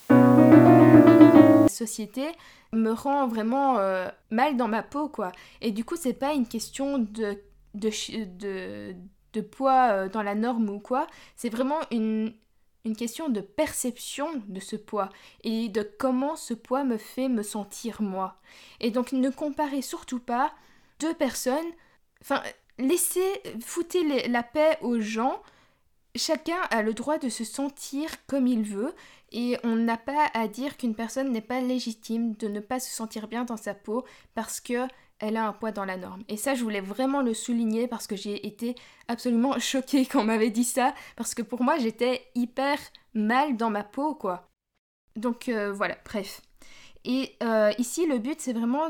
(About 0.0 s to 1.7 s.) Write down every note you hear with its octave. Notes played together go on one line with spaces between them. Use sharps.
B2 B3 C#4
C#4 D#4
B2 D4 E4
D#4 F4
D#4 F4
A#2 D4 E4
D4 E4
D4 E4
A2 C#4 D#4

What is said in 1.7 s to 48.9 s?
société me rend vraiment euh, mal dans ma peau quoi. Et du coup c'est pas une question de, de, de, de poids euh, dans la norme ou quoi, c'est vraiment une, une question de perception de ce poids et de comment ce poids me fait me sentir moi. Et donc ne comparez surtout pas deux personnes, enfin laissez, foutez la paix aux gens. Chacun a le droit de se sentir comme il veut et on n'a pas à dire qu'une personne n'est pas légitime de ne pas se sentir bien dans sa peau parce que elle a un poids dans la norme. Et ça, je voulais vraiment le souligner parce que j'ai été absolument choquée quand on m'avait dit ça, parce que pour moi, j'étais hyper mal dans ma peau, quoi. Donc euh, voilà, bref. Et euh, ici, le but, c'est vraiment